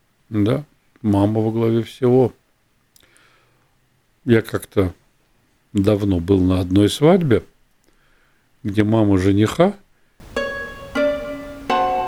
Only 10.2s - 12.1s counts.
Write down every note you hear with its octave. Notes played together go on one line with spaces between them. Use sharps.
C#5
C#4 D5
F#4 C5 F#5 A5